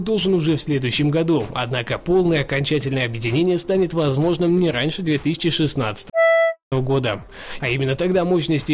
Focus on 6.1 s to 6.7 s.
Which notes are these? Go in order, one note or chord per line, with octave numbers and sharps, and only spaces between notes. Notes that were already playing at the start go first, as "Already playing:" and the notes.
E5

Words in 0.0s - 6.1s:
должен уже в следующем году, однако полное окончательное объединение станет возможным не раньше 2016